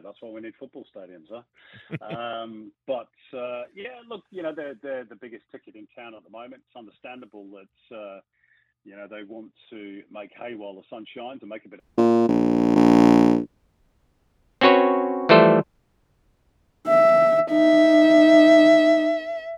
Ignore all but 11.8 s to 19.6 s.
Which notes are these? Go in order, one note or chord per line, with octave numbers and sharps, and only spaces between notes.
A#2
A#1
A#1
C4 C#4 F#4 B4 C#5
E3 F3 G3 A3 A4 C5
E5
D#4 E5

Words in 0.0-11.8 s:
That's why we need football stadiums, huh? um, but uh, yeah, look, you know they're they're the biggest ticket in town at the moment. It's understandable that. Uh, you know, they want to make hay while the sun shines and make a bit